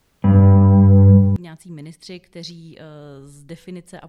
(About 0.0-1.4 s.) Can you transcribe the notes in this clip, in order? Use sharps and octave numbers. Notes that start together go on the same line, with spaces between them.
G2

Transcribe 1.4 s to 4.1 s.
nějací ministři, kteří eh, z definice a